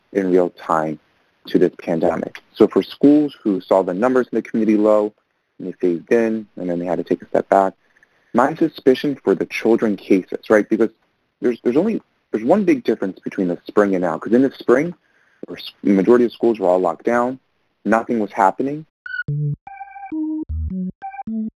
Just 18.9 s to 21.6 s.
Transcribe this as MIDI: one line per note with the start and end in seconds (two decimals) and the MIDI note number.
19.06 19.22 90
19.28 19.54 50
19.67 20.10 79
20.12 20.43 63
20.49 20.68 39
20.70 20.89 54
21.02 21.21 79
21.27 21.48 57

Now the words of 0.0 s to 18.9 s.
in real time to this pandemic. So for schools who saw the numbers in the community low, and they phased in, and then they had to take a step back. My suspicion for the children cases, right, because there's there's only there's one big difference between the spring and now. Because in the spring, the majority of schools were all locked down, nothing was happening.